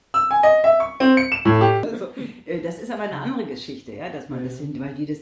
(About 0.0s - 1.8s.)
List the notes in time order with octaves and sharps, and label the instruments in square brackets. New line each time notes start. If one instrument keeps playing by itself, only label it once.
[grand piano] E6
G#5
D#5
E5
C#6
C4
C#7
E7
A2
G4